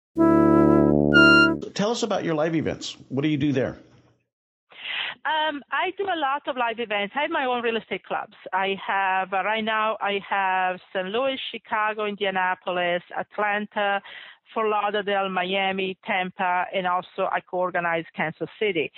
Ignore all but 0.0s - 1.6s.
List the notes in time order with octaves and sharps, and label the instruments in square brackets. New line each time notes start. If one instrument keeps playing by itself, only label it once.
[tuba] D2 [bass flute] E4
[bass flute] E4 [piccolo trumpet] F6